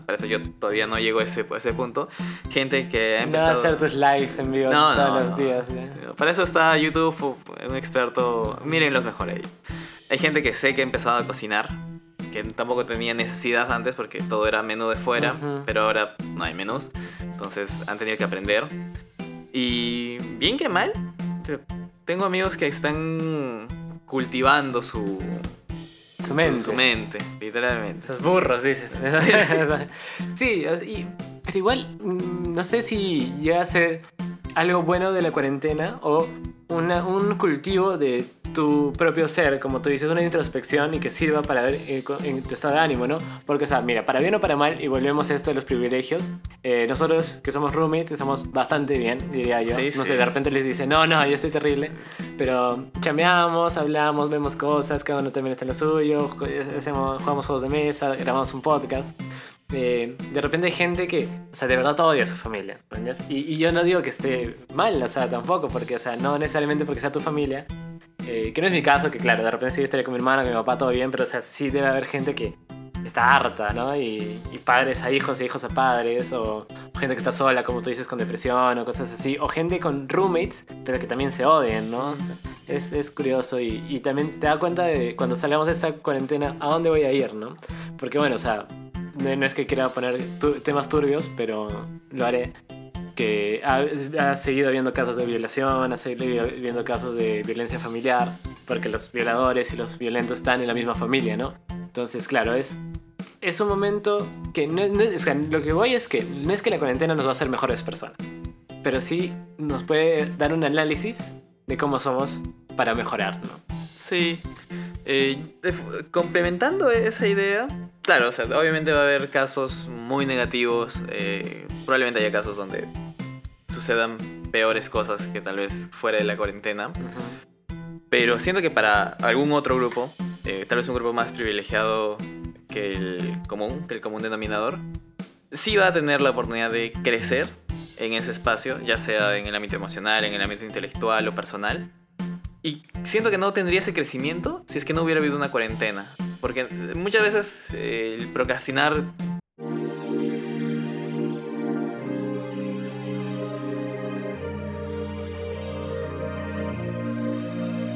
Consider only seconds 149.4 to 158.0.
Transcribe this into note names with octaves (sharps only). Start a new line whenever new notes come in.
D#3 A#3 D4 F4 G4 A#4
G4 A#4
C3 G3 D4 G#4 C5
C5 D#5
F2 D3 G#3 A#4 D5
C5 D#5
A#2 F3 A#3 D4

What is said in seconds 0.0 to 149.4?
Por eso yo todavía no llego a ese, a ese punto. Gente que ha No vas a empezado... hacer tus lives en vivo No, todos no, los no. días. ¿ya? Para eso está YouTube, un experto. Mírenlos mejor ahí. Hay gente que sé que ha empezado a cocinar, que tampoco tenía necesidad antes porque todo era menú de fuera, Ujú. pero ahora no hay menús. Entonces han tenido que aprender. Y bien que mal, te- tengo amigos que están cultivando su, Su mente. su mente, literalmente. Esos burros, dices. sí, y- pero igual, mm, no sé si llega a ser algo bueno de la cuarentena o una- un cultivo de tu propio ser, como tú dices, una introspección y que sirva para ver eh, en tu estado de ánimo, ¿no? Porque, o sea, mira, para bien o para mal, y volvemos a esto de los privilegios, eh, nosotros que somos roommates estamos bastante bien, diría yo. Sí, no sí. sé, de repente les dice, no, no, yo estoy terrible, pero chameamos, hablamos, vemos cosas, cada uno también está en lo suyo, hacemos, jugamos juegos de mesa, grabamos un podcast. Eh, de repente hay gente que, o sea, de verdad odia a su familia. ¿no? Y, y yo no digo que esté mal, o sea, tampoco, porque, o sea, no necesariamente porque sea tu familia, eh, que no es mi caso, que claro, de repente sí estaría con mi hermana, con mi papá, todo bien, pero, o sea, sí debe haber gente que está harta, ¿no? Y, y padres a hijos y hijos a padres, o, gente que está sola, como tú dices, con depresión o cosas así, o gente con roommates, pero que también se odian, ¿no? Es, es curioso y, y también te da cuenta de cuando salgamos de esta cuarentena a dónde voy a ir, ¿no? Porque bueno, o sea, no es que quiera poner tu- temas turbios, pero lo haré. Que ha, ha seguido habiendo casos de violación, ha seguido habiendo casos de violencia familiar, porque los violadores y los violentos están en la misma familia, ¿no? Entonces, claro, es, es un momento que no, no es, lo que voy es que no es que la cuarentena nos va a hacer mejores personas, pero sí nos puede dar un análisis de cómo somos para mejorar, ¿no? Sí. Eh, de- complementando esa idea, claro, o sea, obviamente va a haber casos muy negativos. eh, probablemente haya casos donde sucedan peores cosas que tal vez fuera de la cuarentena. Pero siento que para algún otro grupo, eh, tal vez un grupo más privilegiado que el común, que el común denominador, sí va a tener la oportunidad de crecer en ese espacio, ya sea en el ámbito emocional, en el ámbito intelectual o personal. Y siento que no tendría ese crecimiento si es que no hubiera habido una cuarentena. Porque muchas veces eh, el procrastinar